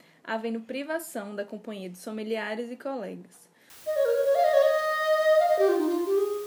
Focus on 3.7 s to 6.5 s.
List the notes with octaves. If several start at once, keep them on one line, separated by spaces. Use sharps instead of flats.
D#5
C#5
A#4
C#5
C#5
F5
D#5
C#5
D#5
F5
D#5
G4
F4
D#4
F4
G4
G#4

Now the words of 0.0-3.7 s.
havendo privação da companhia de familiares e colegas.